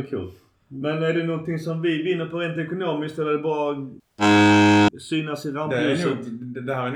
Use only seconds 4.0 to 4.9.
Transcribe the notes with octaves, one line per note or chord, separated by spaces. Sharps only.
G#2